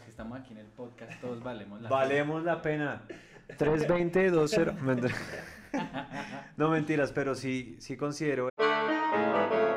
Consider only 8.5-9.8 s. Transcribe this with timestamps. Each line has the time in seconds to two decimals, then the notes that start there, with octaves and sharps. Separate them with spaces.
8.59 D3 A3
8.89 D#4
9.12 A2 C#3 G#3
9.32 G#2 D3 E3 G3 B3
9.51 F2 C#3 A3 C#5